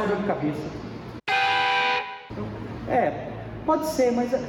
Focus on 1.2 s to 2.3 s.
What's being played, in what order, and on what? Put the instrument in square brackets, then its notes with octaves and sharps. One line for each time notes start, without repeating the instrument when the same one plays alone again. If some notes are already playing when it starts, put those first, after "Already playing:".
[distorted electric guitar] G#4 B4 [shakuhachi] G5